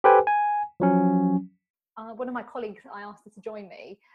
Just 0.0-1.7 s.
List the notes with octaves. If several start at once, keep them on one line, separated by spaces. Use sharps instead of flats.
G4 A4 B4 C5 G5 G#5
G#5
F3 F#3 C#4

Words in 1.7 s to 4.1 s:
uh, one of my colleagues, I asked her to join me.